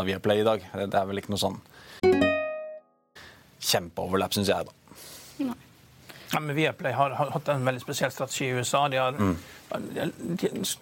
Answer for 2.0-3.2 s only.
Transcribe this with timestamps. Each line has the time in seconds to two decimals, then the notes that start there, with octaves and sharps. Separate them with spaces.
2.03 F#4
2.12 C#4
2.21 D#5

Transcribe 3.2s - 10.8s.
kjempeoverlap, syns jeg, da. Nei. Ja, men Viaplay har, har, hatt en veldig spesiell strategi i USA. De har, mm. de,